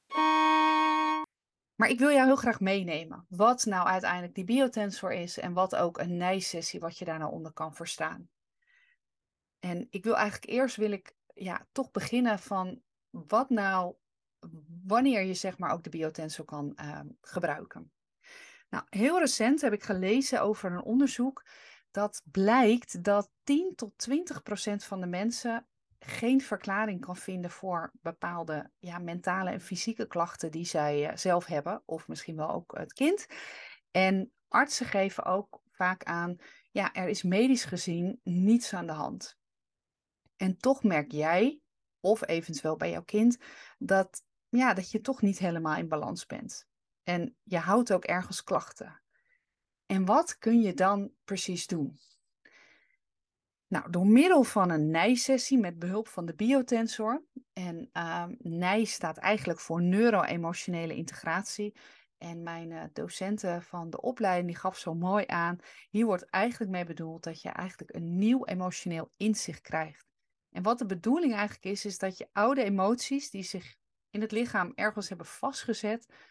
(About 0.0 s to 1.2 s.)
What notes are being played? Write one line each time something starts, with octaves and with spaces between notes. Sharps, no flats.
D#4 C#6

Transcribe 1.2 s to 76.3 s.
Maar ik wil jou heel graag meenemen wat nou uiteindelijk die biotensor is en wat ook een nijsessie, wat je daar nou onder kan verstaan. En ik wil eigenlijk eerst wil ik ja, toch beginnen van wat nou, wanneer je zeg maar ook de biotensor kan uh, gebruiken. Nou, heel recent heb ik gelezen over een onderzoek dat blijkt dat 10 tot 20 procent van de mensen geen verklaring kan vinden voor bepaalde ja, mentale en fysieke klachten die zij uh, zelf hebben, of misschien wel ook het kind. En artsen geven ook vaak aan, ja, er is medisch gezien niets aan de hand. En toch merk jij, of eventueel bij jouw kind, dat, ja, dat je toch niet helemaal in balans bent. En je houdt ook ergens klachten. En wat kun je dan precies doen? Nou, door middel van een nijsessie met behulp van de biotensor. En uh, staat eigenlijk voor neuro-emotionele integratie. En mijn uh, docenten van de opleiding die gaf zo mooi aan. Hier wordt eigenlijk mee bedoeld dat je eigenlijk een nieuw emotioneel inzicht krijgt. En wat de bedoeling eigenlijk is, is dat je oude emoties die zich in het lichaam ergens hebben vastgezet,